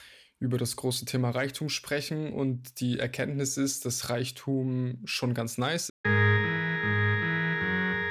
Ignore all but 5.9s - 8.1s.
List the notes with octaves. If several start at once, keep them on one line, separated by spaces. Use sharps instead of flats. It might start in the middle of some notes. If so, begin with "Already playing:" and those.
G#2 G#4 A#4
E3
G#2
E3
F#2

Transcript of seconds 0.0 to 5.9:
über das große Thema Reichtum sprechen und die Erkenntnis ist, dass Reichtum schon ganz nice